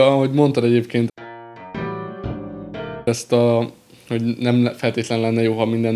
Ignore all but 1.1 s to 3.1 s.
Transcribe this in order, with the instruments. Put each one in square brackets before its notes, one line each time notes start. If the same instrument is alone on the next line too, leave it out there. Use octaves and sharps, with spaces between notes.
[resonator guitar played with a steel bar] A#2
F#2
[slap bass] A2 E3 A3 [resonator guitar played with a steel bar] F#3 G3
[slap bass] A1 G#2 D4
[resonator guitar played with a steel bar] C3 A3 A#3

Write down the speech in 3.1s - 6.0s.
ezt a, hogy nem feltétlen lenne jó, ha minden